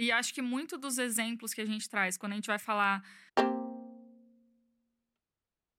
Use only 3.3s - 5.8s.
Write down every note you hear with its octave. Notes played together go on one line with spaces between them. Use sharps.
A#3 C4 G4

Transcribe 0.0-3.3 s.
E acho que muito dos exemplos que a gente traz, quando a gente vai falar